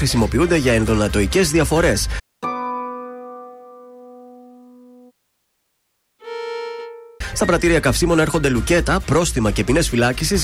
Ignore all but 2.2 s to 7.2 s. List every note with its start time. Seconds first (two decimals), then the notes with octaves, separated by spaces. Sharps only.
2.43 B3 D6
6.21 A4 A#4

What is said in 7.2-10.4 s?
Στα πρατήρια καυσίμων έρχονται λουκέτα, πρόστιμα και ποινές φυλάκισης